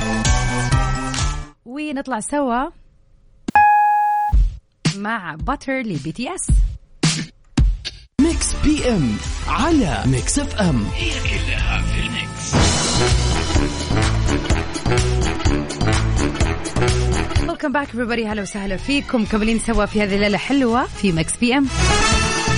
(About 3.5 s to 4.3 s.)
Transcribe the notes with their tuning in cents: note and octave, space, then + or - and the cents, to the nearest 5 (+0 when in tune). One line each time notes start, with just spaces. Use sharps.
G#5 +5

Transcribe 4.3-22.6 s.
مع Butter ل BTS Mix PM على Mix FM. Welcome back everybody. هلا وسهلا فيكم. كملين سوا في هذه الليلة حلوة في Mix PM.